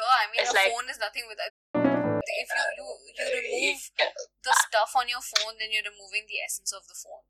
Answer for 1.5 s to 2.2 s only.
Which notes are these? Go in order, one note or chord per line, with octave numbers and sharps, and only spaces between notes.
B2 F#3 D4
C#4 E4
D4
A2 E3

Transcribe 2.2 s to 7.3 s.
If you, you, you remove the stuff on your phone, then you're removing the essence of the phone.